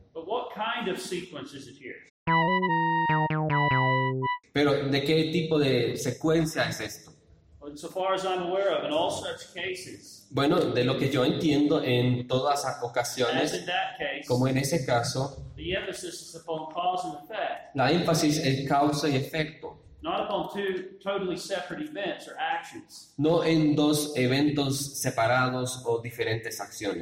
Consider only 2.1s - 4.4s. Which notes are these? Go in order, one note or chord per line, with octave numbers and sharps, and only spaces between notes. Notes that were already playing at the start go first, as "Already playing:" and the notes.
E3 B5
A#5
F#3 B5
B5
E3 A#5
D#3
D#3
D3 B5
C3
B5